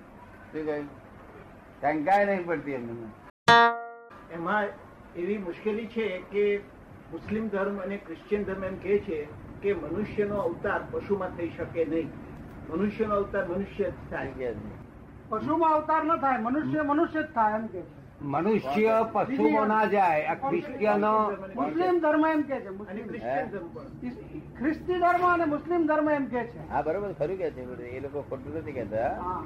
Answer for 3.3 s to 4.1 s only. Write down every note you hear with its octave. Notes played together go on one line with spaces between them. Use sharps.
A#3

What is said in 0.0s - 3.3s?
શું કહ્યું? શંકા નહીં પડતી એમને.